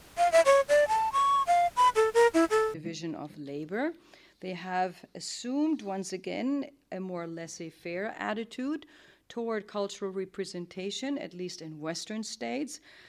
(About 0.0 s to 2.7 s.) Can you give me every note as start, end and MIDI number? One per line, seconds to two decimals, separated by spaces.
0.18 0.30 77
0.32 0.41 76
0.46 0.61 73
0.69 0.88 74
0.88 1.09 81
1.13 1.42 85
1.47 1.67 77
1.77 1.89 83
1.96 2.09 69
2.14 2.27 70
2.34 2.45 64
2.51 2.67 69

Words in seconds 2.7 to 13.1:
division of labor. They have assumed once again a more laissez faire attitude toward cultural representation, at least in Western states.